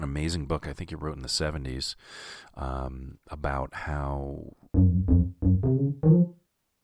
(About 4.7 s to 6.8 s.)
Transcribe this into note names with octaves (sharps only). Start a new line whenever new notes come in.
F#2
F2
F#2
F2
F#2
C3
C#3
D#3
F3